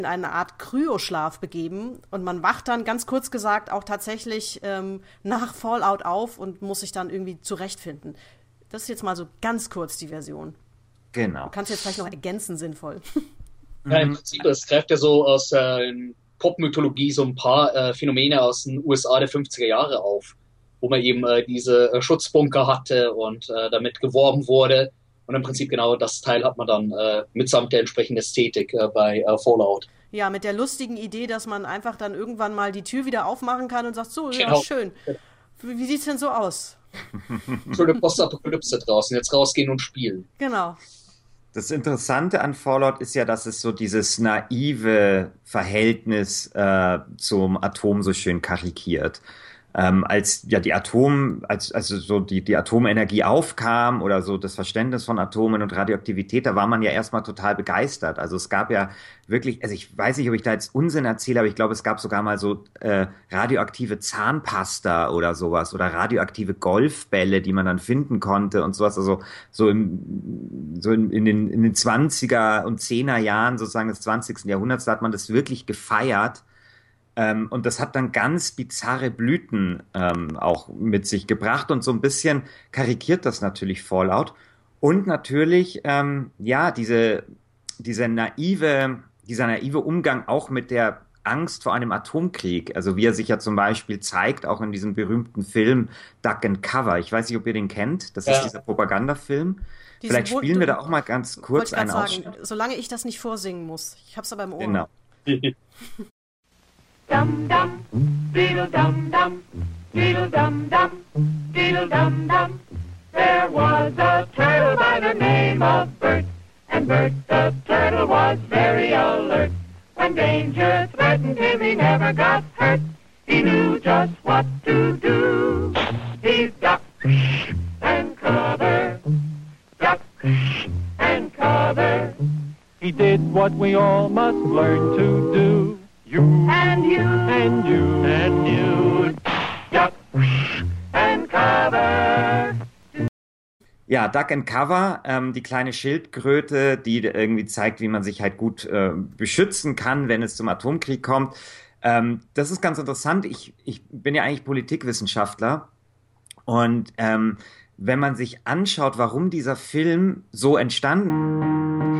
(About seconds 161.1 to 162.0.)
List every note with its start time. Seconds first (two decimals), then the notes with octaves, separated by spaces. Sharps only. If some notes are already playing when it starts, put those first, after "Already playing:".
Already playing: D#3 A#3
161.42 D#3
161.80 D#3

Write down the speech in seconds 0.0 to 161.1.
eine Art Kryoschlaf begeben und man wacht dann ganz kurz gesagt auch tatsächlich ähm, nach Fallout auf und muss sich dann irgendwie zurechtfinden. Das ist jetzt mal so ganz kurz die Version. Genau. Du kannst jetzt vielleicht noch ergänzen, sinnvoll. Ja, im Prinzip, es greift ja so aus äh, Popmythologie so ein paar äh, Phänomene aus den USA der 50er Jahre auf, wo man eben äh, diese äh, Schutzbunker hatte und äh, damit geworben wurde. Und im Prinzip genau das Teil hat man dann äh, mitsamt der entsprechenden Ästhetik äh, bei äh, Fallout. Ja, mit der lustigen Idee, dass man einfach dann irgendwann mal die Tür wieder aufmachen kann und sagt, so, genau. ja, schön. Wie, wie sieht's denn so aus? Schöne Postapokalypse draußen, jetzt rausgehen und spielen. Genau. Das Interessante an Fallout ist ja, dass es so dieses naive Verhältnis äh, zum Atom so schön karikiert ähm, als ja die Atom, als also so die die Atomenergie aufkam oder so das Verständnis von Atomen und Radioaktivität, da war man ja erstmal total begeistert. Also es gab ja wirklich, also ich weiß nicht, ob ich da jetzt Unsinn erzähle, aber ich glaube, es gab sogar mal so äh, radioaktive Zahnpasta oder sowas oder radioaktive Golfbälle, die man dann finden konnte und sowas. Also so im so in, in den in den 20er und 10er Jahren sozusagen des 20. Jahrhunderts, da hat man das wirklich gefeiert ähm, und das hat dann ganz bizarre Blüten ähm, auch mit sich gebracht und so ein bisschen karikiert das natürlich Fallout. Und natürlich, ähm, ja, diese, diese naive, dieser naive Umgang auch mit der Angst vor einem Atomkrieg. Also wie er sich ja zum Beispiel zeigt, auch in diesem berühmten Film Duck and Cover. Ich weiß nicht, ob ihr den kennt. Das ja. ist dieser Propagandafilm. Diesen Vielleicht spielen wir da auch mal ganz kurz einen sagen, Solange ich das nicht vorsingen muss. Ich hab's aber im Ohr. Genau. dum dum, diddle dum dum, diddle dum dum, diddle dum dum. There was a turtle by the name of Bert, and Bert the turtle was very alert. When danger threatened him, he never got hurt. He knew just what to do. He ducked and covered, ducked and covered. He did what we all must learn to do. You and you and you and you duck and cover. Ja, Duck and Cover, ähm, die kleine Schildkröte, die irgendwie zeigt, wie man sich halt gut äh, beschützen kann, wenn es zum Atomkrieg kommt. Ähm, das ist ganz interessant. Ich, ich bin ja eigentlich Politikwissenschaftler und ähm, wenn man sich anschaut, warum dieser Film so entstanden